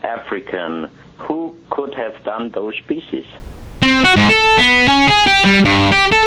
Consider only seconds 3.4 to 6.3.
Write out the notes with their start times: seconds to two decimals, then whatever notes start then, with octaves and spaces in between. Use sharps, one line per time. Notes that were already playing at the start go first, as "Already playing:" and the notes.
3.82 C4
4.04 F#4
4.16 G#2
4.29 A4
4.58 B3
4.88 C#4
5.08 G#4
5.27 G4
5.45 G3
5.65 G2
5.92 G4
6.12 A4